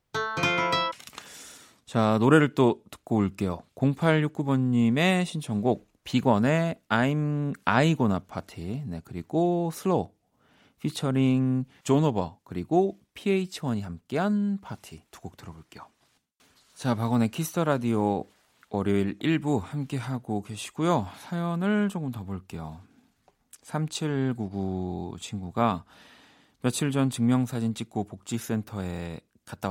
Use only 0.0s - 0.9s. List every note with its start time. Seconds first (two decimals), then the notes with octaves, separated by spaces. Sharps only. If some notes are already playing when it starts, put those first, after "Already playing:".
0.14 A3
0.37 F3
0.43 F4
0.58 E4
0.72 E5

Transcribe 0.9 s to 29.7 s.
자 노래를 또 듣고 올게요. 0869번님의 신청곡 비건의 I'm I Gonna Party 네 그리고 슬로우 피처링 존 오버 그리고 pH-1이 함께한 파티 두곡 들어볼게요. 자 박원의 키스 더 라디오 월요일 1부 함께 하고 계시고요. 사연을 조금 더 볼게요. 3799 친구가 며칠 전 증명사진 찍고 복지센터에 갔다